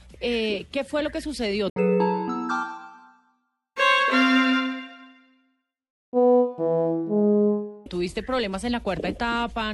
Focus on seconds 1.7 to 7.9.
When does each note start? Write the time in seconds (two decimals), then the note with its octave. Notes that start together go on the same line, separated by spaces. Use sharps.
1.76 F#3 G#4 A4 B4 E7
2.00 E4 A5 A#5
2.28 B3 E6
2.49 G5 A5 C6 D6 F6 G6
3.77 C5 C#5
4.10 C4 F5
6.14 B3
6.59 E3
7.09 G#3